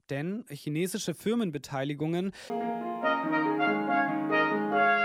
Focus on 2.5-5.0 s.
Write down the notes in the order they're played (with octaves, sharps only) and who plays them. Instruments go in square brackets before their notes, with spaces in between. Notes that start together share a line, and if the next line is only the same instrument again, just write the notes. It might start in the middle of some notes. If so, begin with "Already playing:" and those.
Already playing: [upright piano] A#3 G#4
A#3
F4
[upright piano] C#4 [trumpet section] A#4 D#5
[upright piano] D#3
[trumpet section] A#4 D#5
[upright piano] G#4
[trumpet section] C#5 F5
[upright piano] G#3
[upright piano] C#4 [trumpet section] C#5 F5
[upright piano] D#3
[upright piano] G#4 [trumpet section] A#4 D#5
[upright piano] G#3
[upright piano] G#4 [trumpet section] C#5 F5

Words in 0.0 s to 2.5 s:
Denn chinesische Firmenbeteiligungen